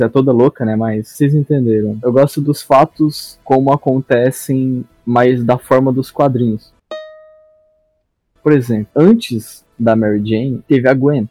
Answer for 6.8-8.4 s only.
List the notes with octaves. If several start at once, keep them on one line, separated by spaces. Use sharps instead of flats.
D#5